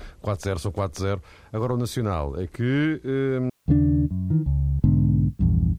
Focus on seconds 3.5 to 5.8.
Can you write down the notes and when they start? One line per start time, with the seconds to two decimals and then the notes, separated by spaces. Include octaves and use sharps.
3.68 D#2 C#3 G#3 D4
4.11 F#2
4.30 D#3 E3
4.46 C#2
4.84 B1 G#2 D3 B3
5.39 A#1 E2 G2